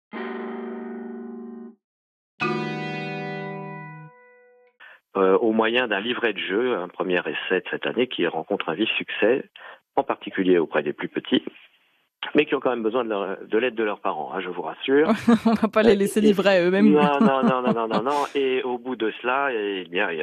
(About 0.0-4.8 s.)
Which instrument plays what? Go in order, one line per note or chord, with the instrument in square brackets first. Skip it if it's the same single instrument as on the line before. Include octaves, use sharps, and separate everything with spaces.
[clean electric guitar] G#3 A#3 D#4 F#4 G4
[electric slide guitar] D#3 [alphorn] G3 [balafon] A3 F4 F#4 [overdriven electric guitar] B4 F#5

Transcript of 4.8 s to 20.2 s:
euh, au moyen d'un livret de jeu, un premier essai de cette année qui rencontre un vif succès, en particulier auprès des plus petits, mais qui ont quand même besoin de l'aide de, leurs parents, hein, je vous rassure. On va pas les laisser livrer eux-mêmes. Non, non, non, non, non, non, Et au bout de cela, eh bien, il y